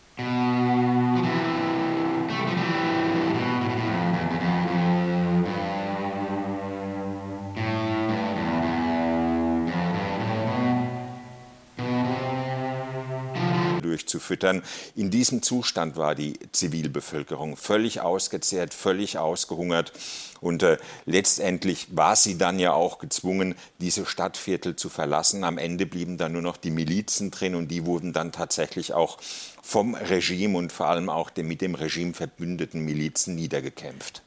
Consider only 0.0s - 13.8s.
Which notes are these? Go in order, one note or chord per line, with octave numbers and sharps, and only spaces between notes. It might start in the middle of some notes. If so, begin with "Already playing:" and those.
B2
F3
C3 E3
A3
G3
F3
E3 G3
F2
G2
A2
B2
A2
B2
A2
F2
E2
E2
F2
F2
G2
A2
G2
E2
E2
F2
G2
A2
B2
B2
C3
D3 F3
D3 F3